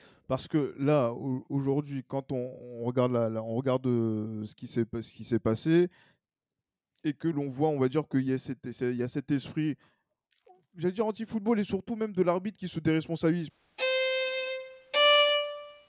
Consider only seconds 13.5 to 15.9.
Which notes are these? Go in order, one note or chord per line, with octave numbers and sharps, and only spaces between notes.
C5
D5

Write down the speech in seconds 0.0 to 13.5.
Parce que là, aujourd'hui, quand on, regarde, la, on regarde ce qui s'est passé et que l'on voit, on va dire qu'il y, a cet esprit, j'allais dire anti-football et surtout même de l'arbitre qui se déresponsabilise.